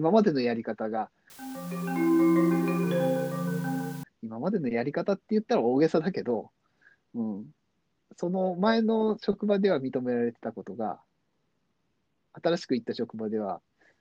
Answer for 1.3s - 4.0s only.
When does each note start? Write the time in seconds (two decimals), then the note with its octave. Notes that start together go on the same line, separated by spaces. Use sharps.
1.39 C4
1.55 F3
1.71 F3 G4
1.87 C4
1.96 E4
2.04 C4
2.19 F3 E4
2.35 F3 F4
2.51 C4 G4
2.67 F3 G4
2.83 D3
2.91 C5
3.00 C4
3.16 D3
3.32 F3
3.48 D3
3.64 C4
3.80 D3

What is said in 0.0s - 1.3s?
今までのやり方が、